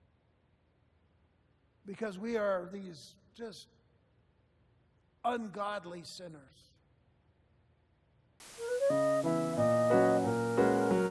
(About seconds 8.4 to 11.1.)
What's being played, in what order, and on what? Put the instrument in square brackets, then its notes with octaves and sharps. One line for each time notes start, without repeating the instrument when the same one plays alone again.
[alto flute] A#4
B4
C#5
[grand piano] C#3 [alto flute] D#5
[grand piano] E3 B3 E4 [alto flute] E5
[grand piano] A#2 [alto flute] D#5
[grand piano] F#3 C#4 F#4 B4
[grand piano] A#2 [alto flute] A#4
[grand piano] G#3 C#4 F#4 B4
F#3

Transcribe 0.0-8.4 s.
Because we are these just ungodly sinners.